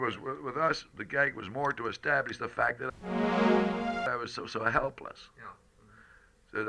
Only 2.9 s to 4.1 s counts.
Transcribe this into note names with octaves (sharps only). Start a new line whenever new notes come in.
F#3 G#3 A#3
F5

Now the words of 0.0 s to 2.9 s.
was with, with us, the gag was more to establish the fact that